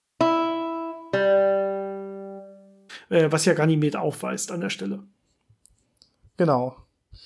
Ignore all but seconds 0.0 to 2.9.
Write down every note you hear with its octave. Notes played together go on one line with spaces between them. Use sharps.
E4
G3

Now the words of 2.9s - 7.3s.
äh, was ja Ganymed aufweist an der Stelle. Genau.